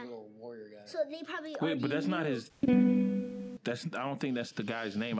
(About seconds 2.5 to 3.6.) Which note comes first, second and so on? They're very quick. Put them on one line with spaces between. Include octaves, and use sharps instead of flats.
C#4 B3 G3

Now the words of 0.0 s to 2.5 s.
little warrior guy. So they probably Wait, but that's not his.